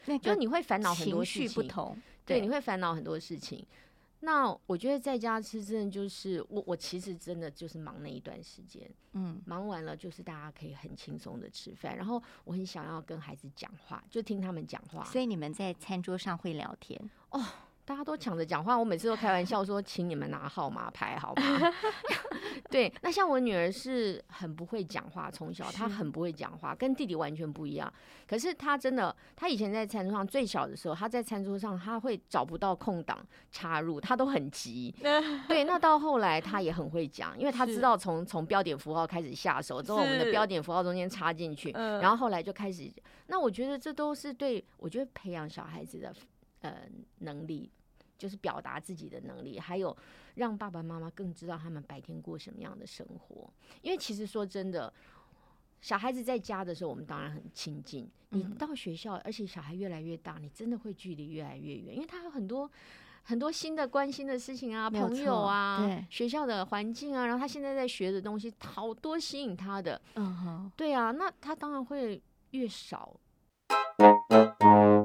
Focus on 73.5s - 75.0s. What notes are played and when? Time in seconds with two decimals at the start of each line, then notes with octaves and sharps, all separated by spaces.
73.70 G#4 C5 E5
73.99 G#2 D#4
74.31 A2 G#4 C5 E5
74.61 G#2 D#4